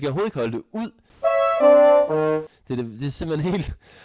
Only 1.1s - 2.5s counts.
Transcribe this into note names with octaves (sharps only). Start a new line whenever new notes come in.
C#5 E5
C4 D4 D5
D#3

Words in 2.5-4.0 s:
Det, det, det er simpelthen helt